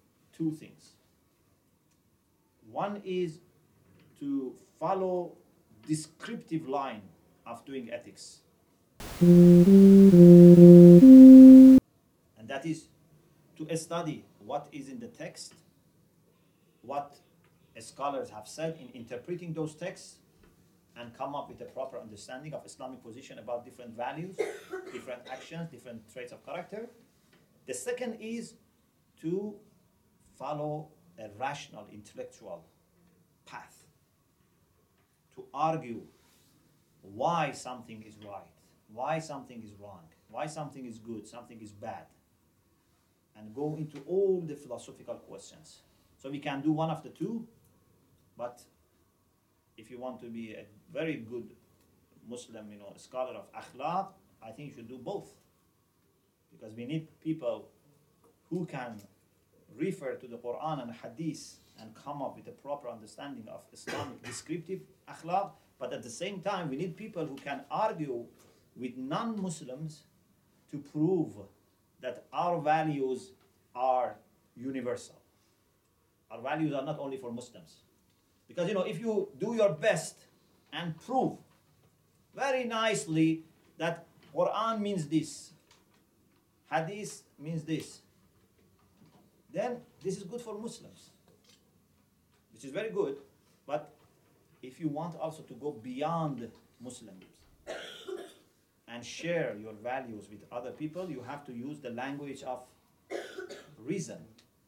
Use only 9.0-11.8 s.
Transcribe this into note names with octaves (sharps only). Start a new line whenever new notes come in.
F3
G3
F3
F3
C4